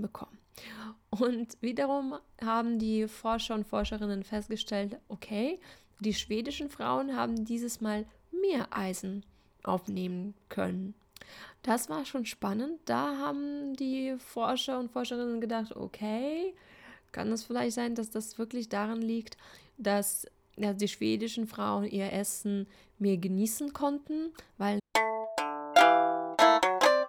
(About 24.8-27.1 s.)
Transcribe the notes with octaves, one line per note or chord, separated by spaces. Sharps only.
A3
D3
E3 G4 F5
A3 A#3 E4
F#3
C4 G#4 D5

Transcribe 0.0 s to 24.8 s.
bekommen. Und wiederum haben die Forscher und Forscherinnen festgestellt, okay, die schwedischen Frauen haben dieses Mal mehr Eisen aufnehmen können. Das war schon spannend. Da haben die Forscher und Forscherinnen gedacht, okay, kann es vielleicht sein, dass das wirklich daran liegt, dass ja, die schwedischen Frauen ihr Essen mehr genießen konnten, weil